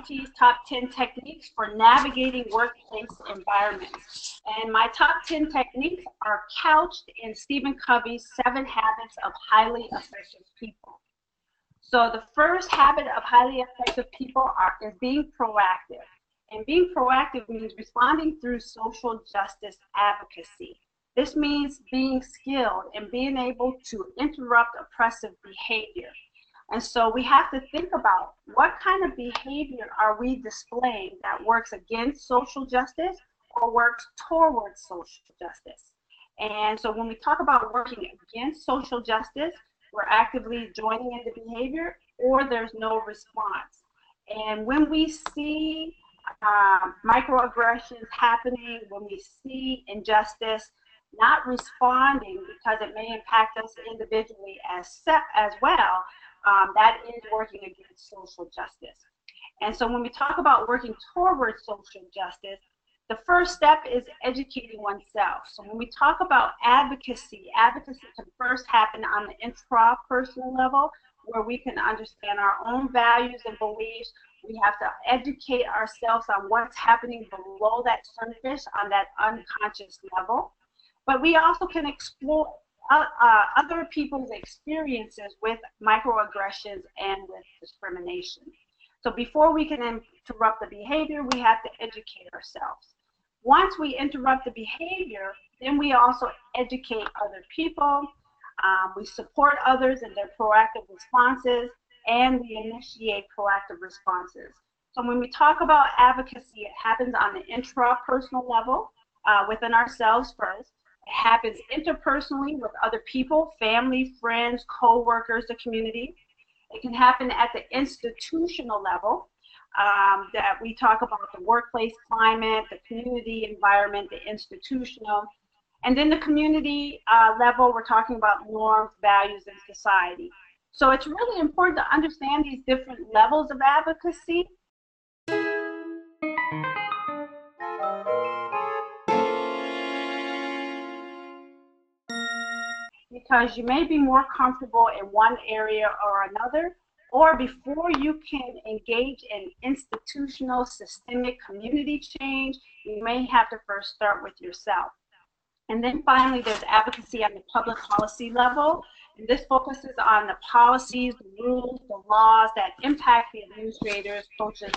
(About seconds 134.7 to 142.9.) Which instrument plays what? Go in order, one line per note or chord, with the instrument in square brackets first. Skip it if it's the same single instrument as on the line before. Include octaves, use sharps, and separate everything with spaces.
[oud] E4 G#4
[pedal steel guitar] D#4
B5
D#3
C5
G#4
D#6
D4
[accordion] F4 A4 G#5 [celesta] A#6
[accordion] G3 D#5 [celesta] G5 E6
[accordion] A#2 A#4 C6 [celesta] B4 D#5
[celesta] E7
[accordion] G#4 A4 C#5 [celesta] G#5 C6 D#7
[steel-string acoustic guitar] A#3 E4 C5 [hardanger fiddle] C#4 F4 [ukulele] A4
[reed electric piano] A#3 [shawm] F5 [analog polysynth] A#6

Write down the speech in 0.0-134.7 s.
T's top 10 techniques for navigating workplace environments. And my top 10 techniques are couched in Stephen Covey's Seven Habits of Highly Effective People. So the first habit of highly effective people are, is being proactive. And being proactive means responding through social justice advocacy. This means being skilled and being able to interrupt oppressive behavior. And so we have to think about what kind of behavior are we displaying that works against social justice or works towards social justice. And so when we talk about working against social justice, we're actively joining in the behavior or there's no response. And when we see um, microaggressions happening, when we see injustice, not responding because it may impact us individually as, as well, um, that is working against social justice. And so when we talk about working towards social justice, the first step is educating oneself. So when we talk about advocacy, advocacy can first happen on the intrapersonal level where we can understand our own values and beliefs. We have to educate ourselves on what's happening below that surface on that unconscious level. But we also can explore uh, other people's experiences with microaggressions and with discrimination. So before we can interrupt the behavior, we have to educate ourselves. Once we interrupt the behavior, then we also educate other people, um, we support others in their proactive responses, and we initiate proactive responses. So when we talk about advocacy, it happens on the intrapersonal level uh, within ourselves first. Happens interpersonally with other people, family, friends, co-workers, the community. It can happen at the institutional level um, that we talk about the workplace climate, the community environment, the institutional. And then the community uh, level, we're talking about norms, values, and society. So it's really important to understand these different levels of advocacy